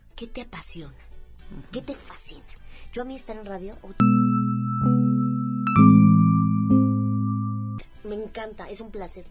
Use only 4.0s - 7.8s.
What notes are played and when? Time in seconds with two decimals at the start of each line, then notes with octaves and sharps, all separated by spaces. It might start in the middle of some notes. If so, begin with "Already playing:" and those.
Already playing: B2 G#3 B3 E6
4.82 C3 G#3 B3
5.67 E6
5.76 A2 E3 G#3 C4 D6
6.70 A2 G#3 C4